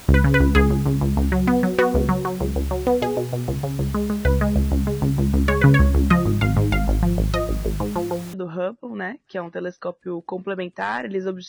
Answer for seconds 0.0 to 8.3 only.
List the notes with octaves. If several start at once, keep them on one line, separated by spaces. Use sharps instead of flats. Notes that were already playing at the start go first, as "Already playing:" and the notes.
C#2
B4
C#3
B4
C#2
C#2 G#4
C#2
C#2
C#2
C#2
F#3
B3
F#3
B3 F#4
C#2
F#3
F#3
C#2
C#2
F#3
B3
B2 G#4
B2
B2
C#2
C#3
C#2
G#3
G#3
C#2 B4
G#3
C#2
C#2
G#3
C#2
C#2
C#2
G#3 C#5
C#3 B4
C#5
C#2
C#2
F3 D#5
G#1
G#1 F5
G#2
G#1 F5
G#1
F3
G#1
F3 D#5
G#1
G#1
G#2
F3
F3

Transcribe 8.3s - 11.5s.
do Hubble, né, que é um telescópio complementar, eles